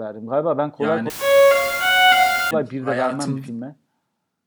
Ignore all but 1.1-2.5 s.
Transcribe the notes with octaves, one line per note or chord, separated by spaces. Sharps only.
C#5
F5
F#5
F5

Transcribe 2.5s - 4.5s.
kolay bir de vermem bir filme.